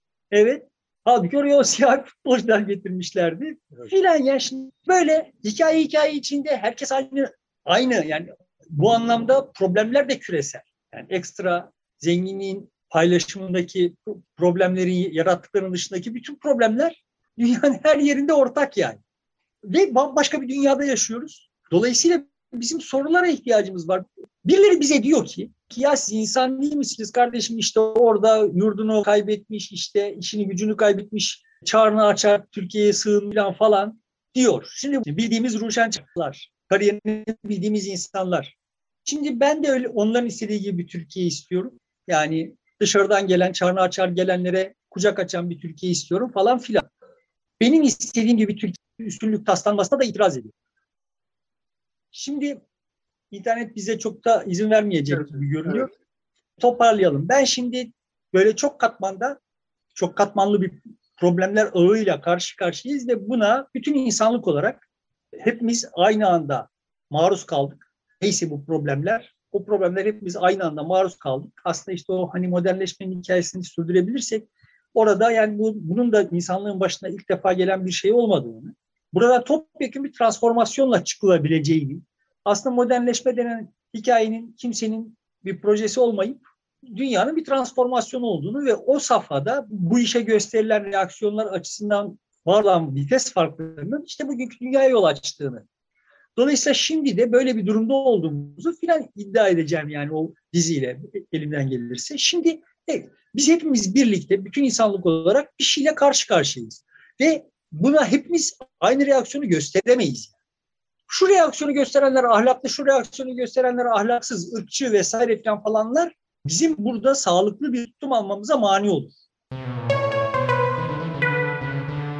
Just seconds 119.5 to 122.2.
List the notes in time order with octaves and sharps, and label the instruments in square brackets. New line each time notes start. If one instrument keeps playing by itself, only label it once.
[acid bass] C3
B2
A#2
[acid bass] A2 [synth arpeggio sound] C#5
[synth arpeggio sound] C#5
[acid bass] B2 [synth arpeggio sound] C5
[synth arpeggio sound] B4
[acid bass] D#3
D3
E3
C#3
[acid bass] D3 [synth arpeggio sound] B4
[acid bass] C3
C#3
D3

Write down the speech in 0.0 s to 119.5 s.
Evet. Halbuki oraya o siyah futbolcular getirmişlerdi. Evet. Filan yani şimdi böyle hikaye hikaye içinde herkes aynı aynı yani bu anlamda problemler de küresel. Yani ekstra zenginliğin paylaşımındaki problemleri yarattıklarının dışındaki bütün problemler dünyanın her yerinde ortak yani. Ve bambaşka bir dünyada yaşıyoruz. Dolayısıyla bizim sorulara ihtiyacımız var. Birileri bize diyor ki, ki ya siz insan değil misiniz kardeşim işte orada yurdunu kaybetmiş, işte işini gücünü kaybetmiş, çağrını açar, Türkiye'ye sığın falan diyor. Şimdi bildiğimiz Ruşençaklar, kariyerini bildiğimiz insanlar. Şimdi ben de öyle onların istediği gibi bir Türkiye istiyorum. Yani dışarıdan gelen, çağrını açar gelenlere kucak açan bir Türkiye istiyorum falan filan. Benim istediğim gibi Türkiye üstünlük taslanmasına da itiraz ediyor. Şimdi internet bize çok da izin vermeyecek evet, gibi görünüyor. Evet. Toparlayalım. Ben şimdi böyle çok katmanda, çok katmanlı bir problemler ağıyla karşı karşıyayız ve buna bütün insanlık olarak hepimiz aynı anda maruz kaldık. Neyse bu problemler, o problemler hepimiz aynı anda maruz kaldık. Aslında işte o hani modernleşmenin hikayesini sürdürebilirsek orada yani bu, bunun da insanlığın başına ilk defa gelen bir şey olmadığını, burada topyekun bir transformasyonla çıkılabileceğini, aslında modernleşme denen hikayenin kimsenin bir projesi olmayıp dünyanın bir transformasyonu olduğunu ve o safhada bu işe gösterilen reaksiyonlar açısından var olan vites farklarının işte bugünkü dünyaya yol açtığını. Dolayısıyla şimdi de böyle bir durumda olduğumuzu filan iddia edeceğim yani o diziyle elimden gelirse. Şimdi evet, biz hepimiz birlikte bütün insanlık olarak bir şeyle karşı karşıyayız. Ve buna hepimiz aynı reaksiyonu gösteremeyiz. Şu reaksiyonu gösterenler ahlaklı, şu reaksiyonu gösterenler ahlaksız, ırkçı vesaire falan falanlar bizim burada sağlıklı bir tutum almamıza mani olur.